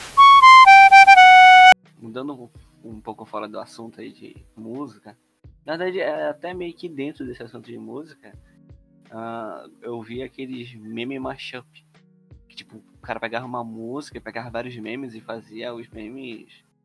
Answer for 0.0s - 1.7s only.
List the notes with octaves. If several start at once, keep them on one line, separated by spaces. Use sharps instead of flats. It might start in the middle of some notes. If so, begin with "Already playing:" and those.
C#6
C6
G5
G5
G5
F#5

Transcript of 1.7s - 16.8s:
mudando um, pouco fora do assunto aí de música, na verdade é até meio que dentro desse assunto de música, ah, eu vi aqueles meme mashup. Que tipo, o cara pegava uma música, pegava vários memes e fazia os memes